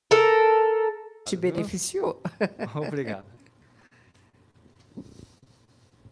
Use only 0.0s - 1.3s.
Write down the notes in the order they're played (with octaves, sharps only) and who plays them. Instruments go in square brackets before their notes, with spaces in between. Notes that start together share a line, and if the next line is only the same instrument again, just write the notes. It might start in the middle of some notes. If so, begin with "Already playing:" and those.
[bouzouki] A4 A#4